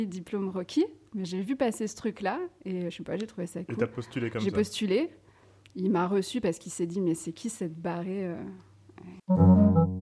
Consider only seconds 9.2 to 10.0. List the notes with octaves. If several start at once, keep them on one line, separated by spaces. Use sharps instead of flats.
F#3
F#2 E3
F#3
G#3
E3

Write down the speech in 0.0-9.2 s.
les diplômes requis. Mais j'ai vu passer ce truc-là et je sais pas, j'ai trouvé ça Et cool. t'as postulé comme J'ai ça. postulé. Il m'a reçu parce qu'il s'est dit mais c'est qui cette barrée euh,